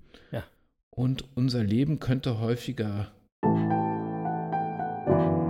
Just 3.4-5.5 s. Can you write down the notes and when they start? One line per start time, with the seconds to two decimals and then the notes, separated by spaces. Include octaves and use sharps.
3.43 A1 A2 E3 A5
3.70 G5
4.25 F#5
4.52 G5
4.79 F#5
5.07 G1 F#2 E3 D5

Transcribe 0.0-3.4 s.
Ja. Und unser Leben könnte häufiger